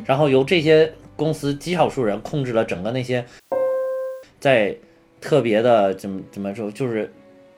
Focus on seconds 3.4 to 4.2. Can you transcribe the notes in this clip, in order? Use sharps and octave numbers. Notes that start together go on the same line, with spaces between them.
C5